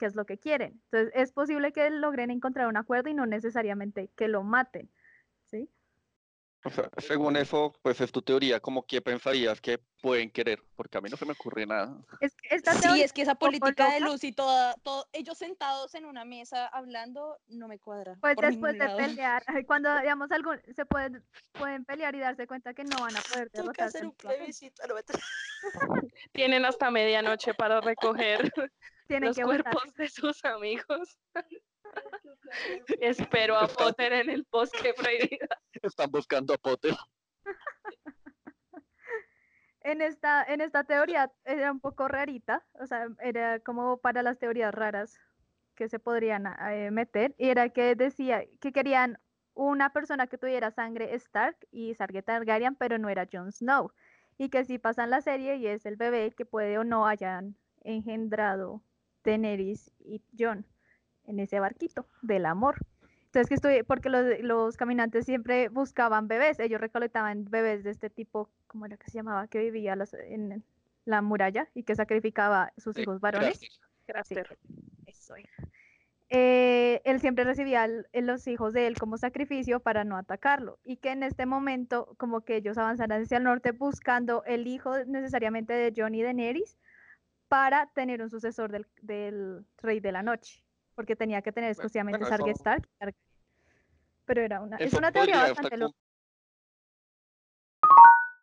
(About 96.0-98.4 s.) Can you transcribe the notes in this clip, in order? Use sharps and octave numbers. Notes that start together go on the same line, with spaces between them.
D#6
C#6
A#5
F#6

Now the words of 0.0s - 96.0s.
¿Qué es lo que quieren? Entonces, es posible que logren encontrar un acuerdo y no necesariamente que lo maten. O sea, según eso, pues es tu teoría, como que pensarías que pueden querer, porque a mí no se me ocurre nada. Es, sí, es que esa política de luz y toda, todo, ellos sentados en una mesa hablando, no me cuadra. Pues después de pelear, cuando digamos algo, se pueden, pueden pelear y darse cuenta que no van a poder derrotar. Tienen hasta medianoche para recoger Tienen los cuerpos de sus amigos. Espero a Potter en el bosque prohibido. Están buscando a Potter. En esta, en esta teoría era un poco rarita, o sea, era como para las teorías raras que se podrían eh, meter, y era que decía que querían una persona que tuviera sangre Stark y sangre Targaryen, pero no era Jon Snow, y que si pasan la serie y es el bebé que puede o no hayan engendrado Daenerys y Jon en ese barquito del amor. Entonces, que estoy, porque los, caminantes siempre buscaban bebés, ellos recolectaban bebés de este tipo, ¿cómo era que se llamaba? Que vivía en la muralla y que sacrificaba sus hijos varones. eso eh, él siempre recibía los hijos de él como sacrificio para no atacarlo y que en este momento como que ellos avanzaran hacia el norte buscando el hijo necesariamente de Johnny Daenerys para tener un sucesor del, del rey de la noche porque tenía que tener exclusivamente bueno, Stark. Pero era una, es una teoría bastante loca.